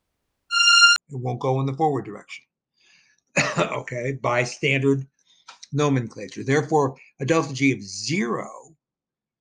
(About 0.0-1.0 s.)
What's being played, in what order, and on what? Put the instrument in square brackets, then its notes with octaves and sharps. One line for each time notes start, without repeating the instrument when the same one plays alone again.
[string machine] F6